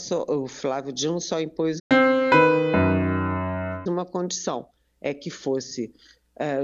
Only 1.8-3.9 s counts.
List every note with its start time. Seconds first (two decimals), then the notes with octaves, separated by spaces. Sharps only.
1.91 C4
2.32 D#3 B4
2.74 F#2